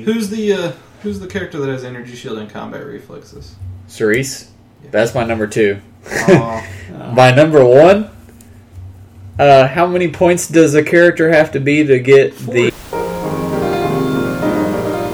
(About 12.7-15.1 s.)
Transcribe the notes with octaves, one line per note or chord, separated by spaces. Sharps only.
G#2 F3 G#3 A#4
F2 D#3 G#3
A#2 G3 A#3 G4
F4
F4
C3 D#3 G#3
A#2 F3 A#3
G2 F3 G#3 D#4
D#4
A#2 G3 A#3
D#4
F4